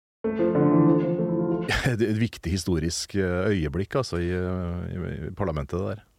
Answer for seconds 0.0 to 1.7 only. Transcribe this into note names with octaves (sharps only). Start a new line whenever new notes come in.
A3
F3
D3
E3
F3
F3
A3
E4
F4
F4